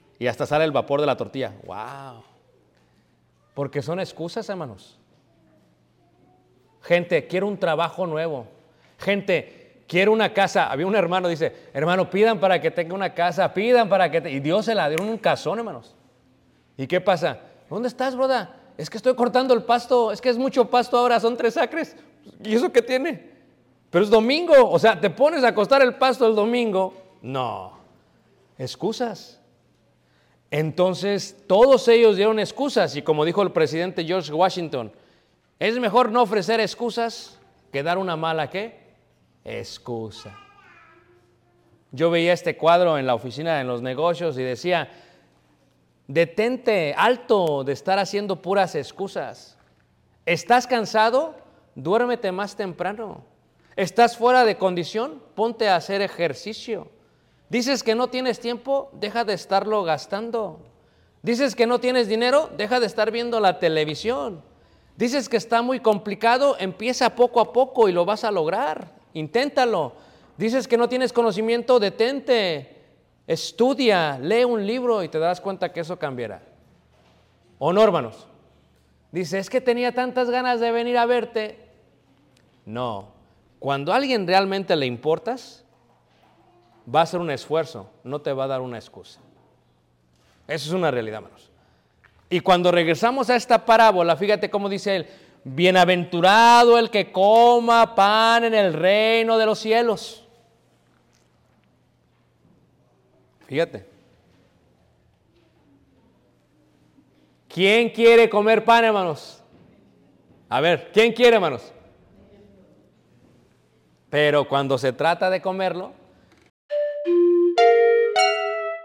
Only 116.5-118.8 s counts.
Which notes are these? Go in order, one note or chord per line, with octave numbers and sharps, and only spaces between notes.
D5
F4
G#4 A#4 F5
E5 F#5 F6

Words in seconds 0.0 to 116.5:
y hasta sale el vapor de la tortilla. ¡Wow! Porque son excusas, hermanos. Gente, quiero un trabajo nuevo. Gente, quiero una casa. Había un hermano, dice, hermano, pidan para que tenga una casa, pidan para que... te-". Y Dios se la dio en un casón, hermanos. ¿Y qué pasa? ¿Dónde estás, broda? Es que estoy cortando el pasto, es que es mucho pasto ahora, son tres acres. ¿Y eso qué tiene? Pero es domingo, o sea, te pones a acostar el pasto el domingo. No, excusas. Entonces, todos ellos dieron excusas y como dijo el presidente George Washington, es mejor no ofrecer excusas que dar una mala qué? Excusa. Yo veía este cuadro en la oficina de los negocios y decía, detente alto de estar haciendo puras excusas. ¿Estás cansado? Duérmete más temprano. ¿Estás fuera de condición? Ponte a hacer ejercicio. Dices que no tienes tiempo, deja de estarlo gastando. Dices que no tienes dinero, deja de estar viendo la televisión. Dices que está muy complicado, empieza poco a poco y lo vas a lograr. Inténtalo. Dices que no tienes conocimiento, detente. Estudia, lee un libro y te das cuenta que eso cambiará. ¿O no, hermanos? Dice, es que tenía tantas ganas de venir a verte. No, cuando a alguien realmente le importas, va a hacer un esfuerzo, no te va a dar una excusa. Eso es una realidad, hermanos. Y cuando regresamos a esta parábola, fíjate cómo dice él, bienaventurado el que coma pan en el reino de los cielos. Fíjate. ¿Quién quiere comer pan, hermanos? A ver, ¿quién quiere, hermanos? Pero cuando se trata de comerlo,